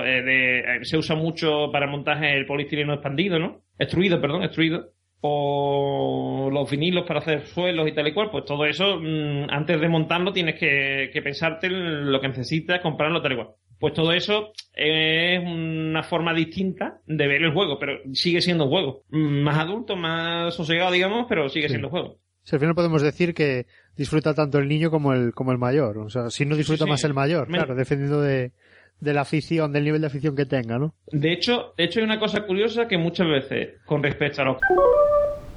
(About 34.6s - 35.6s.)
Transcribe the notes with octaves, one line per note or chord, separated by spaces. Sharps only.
G5
F#4
C#5
B4
D5